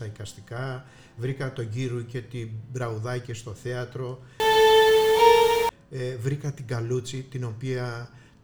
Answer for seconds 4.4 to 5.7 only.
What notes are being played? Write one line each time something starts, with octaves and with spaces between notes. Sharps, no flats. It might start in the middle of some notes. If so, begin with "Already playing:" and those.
Already playing: A4
A#4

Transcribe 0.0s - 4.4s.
οικαστικά, βρήκα τον Κύρου και την Μπραουδάκη στο θέατρο,